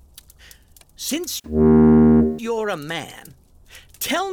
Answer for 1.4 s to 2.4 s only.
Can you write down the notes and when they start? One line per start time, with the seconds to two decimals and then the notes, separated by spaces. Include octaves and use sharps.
1.47 D#2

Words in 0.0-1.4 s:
Since